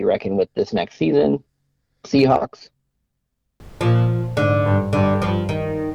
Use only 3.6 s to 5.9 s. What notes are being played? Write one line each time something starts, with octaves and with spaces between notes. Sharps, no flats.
A#2 F3
G#2 D3
G2
G2 D3
F3
D#3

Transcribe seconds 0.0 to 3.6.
reckoned with this next season. Seahawks,